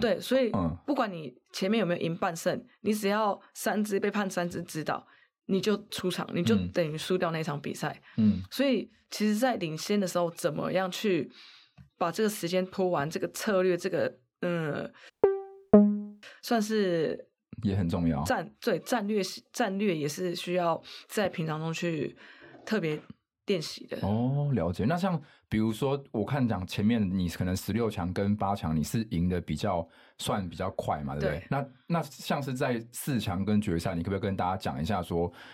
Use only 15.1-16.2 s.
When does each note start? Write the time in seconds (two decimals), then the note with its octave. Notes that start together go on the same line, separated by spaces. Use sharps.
15.24 G4
15.73 G#3